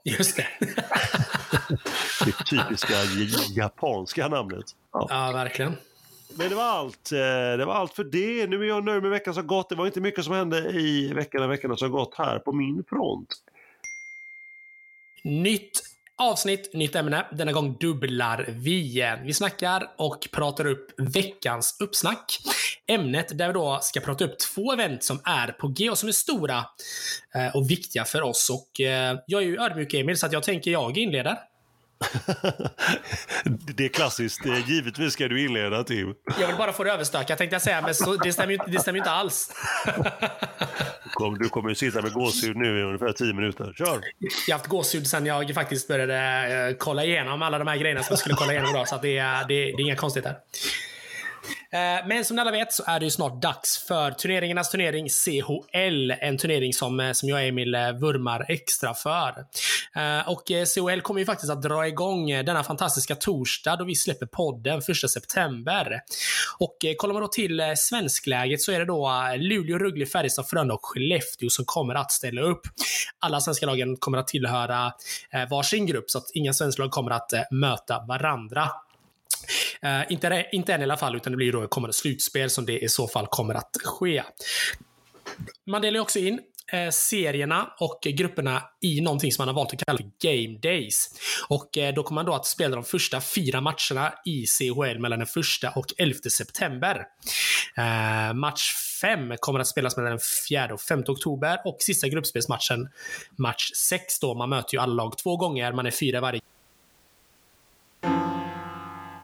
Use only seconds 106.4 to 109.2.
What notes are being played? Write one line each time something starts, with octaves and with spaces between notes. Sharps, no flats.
F#2 E3 F3